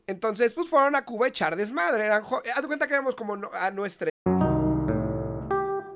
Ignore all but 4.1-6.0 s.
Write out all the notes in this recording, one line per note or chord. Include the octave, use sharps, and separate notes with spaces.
F#2 F#3
C2 D#3 D#4
A2
G4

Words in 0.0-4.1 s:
entonces pues fueron a Cuba a echar desmadre. Eran Haz de cuenta que éramos como no- a nuestra